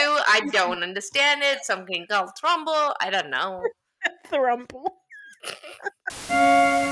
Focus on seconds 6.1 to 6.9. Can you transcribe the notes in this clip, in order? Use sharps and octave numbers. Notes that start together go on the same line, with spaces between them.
C#4 F5